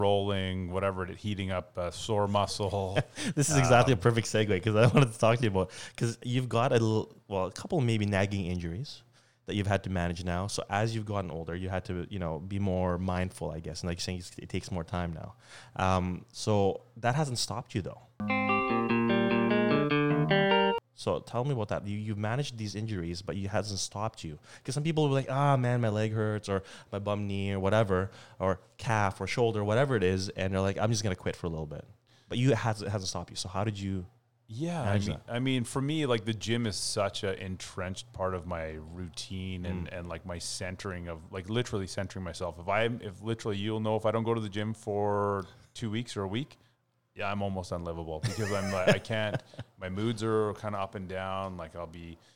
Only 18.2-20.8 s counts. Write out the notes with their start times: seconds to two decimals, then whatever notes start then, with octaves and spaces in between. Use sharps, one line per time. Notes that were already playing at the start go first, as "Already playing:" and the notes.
Already playing: G#2
18.30 C4
18.49 G4
18.70 A#2
18.90 A#2
19.09 G3
19.31 A#2
19.51 G#3
19.71 D3
19.91 D3
20.11 D#2
20.31 G3
20.51 A#4